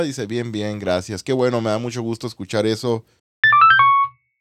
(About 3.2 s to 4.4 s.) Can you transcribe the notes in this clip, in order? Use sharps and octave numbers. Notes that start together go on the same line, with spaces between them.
A6
D6
E6
G6
C#6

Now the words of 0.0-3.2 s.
Dice, bien, bien, gracias. Qué bueno, me da mucho gusto escuchar eso.